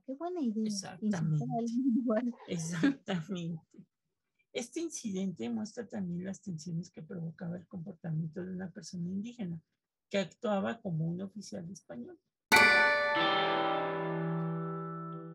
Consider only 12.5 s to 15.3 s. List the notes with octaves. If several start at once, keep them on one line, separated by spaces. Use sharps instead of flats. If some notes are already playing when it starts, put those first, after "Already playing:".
D5 F#5 A5 B6 D7
E3 G4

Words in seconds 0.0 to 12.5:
Qué buena idea. Exactamente. Exactamente. Este incidente muestra también las tensiones que provocaba el comportamiento de una persona indígena que actuaba como un oficial español.